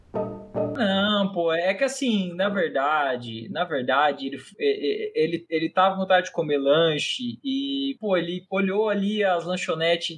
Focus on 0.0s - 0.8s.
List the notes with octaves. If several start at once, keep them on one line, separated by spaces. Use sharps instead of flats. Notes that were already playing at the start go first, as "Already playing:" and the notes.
A#2 G3 D4 A4 D#5
A#2 G3 D4 A4 D#5